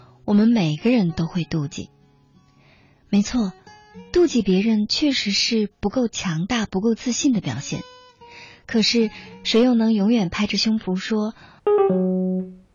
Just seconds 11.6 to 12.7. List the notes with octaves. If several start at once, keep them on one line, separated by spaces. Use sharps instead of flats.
G#4
G4
F#3